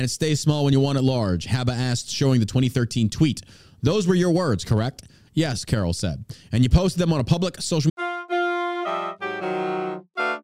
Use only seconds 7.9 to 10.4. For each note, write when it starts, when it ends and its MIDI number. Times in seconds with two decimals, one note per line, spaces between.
7.99 8.21 65
8.30 8.85 65
8.86 9.10 53
8.86 9.10 55
8.86 9.10 75
8.86 9.10 76
9.21 9.40 44
9.21 9.40 54
9.21 9.40 67
9.41 9.96 51
9.41 9.96 53
9.41 9.96 54
10.17 10.33 57
10.17 10.33 62
10.17 10.33 66
10.17 10.33 71
10.17 10.33 77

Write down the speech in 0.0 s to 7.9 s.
it stays small when you want it large. Habba asked, showing the 2013 tweet. Those were your words, correct? Yes, Carroll said. And you posted them on a public social